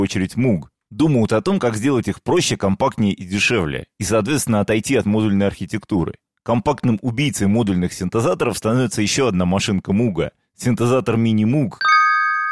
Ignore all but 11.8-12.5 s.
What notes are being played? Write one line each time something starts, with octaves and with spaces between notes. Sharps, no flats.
D#6 G6 G#6 C#7